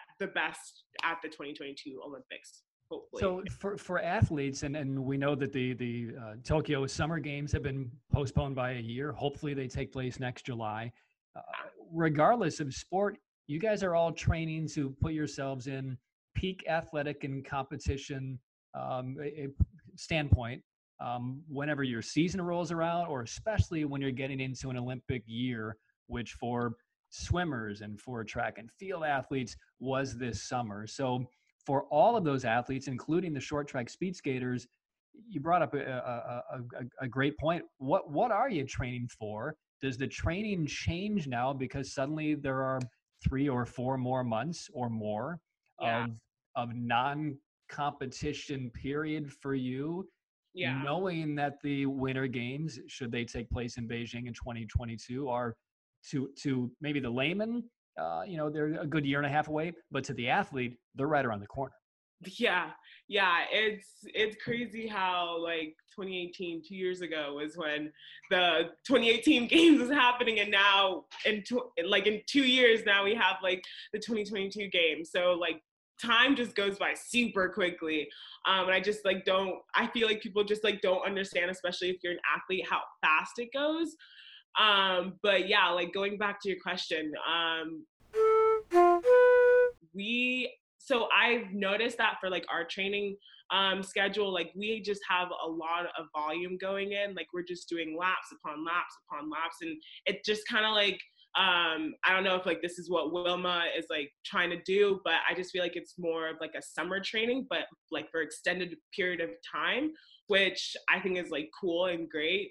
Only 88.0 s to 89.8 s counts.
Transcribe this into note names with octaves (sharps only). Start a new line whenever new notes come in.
A4
F4
B4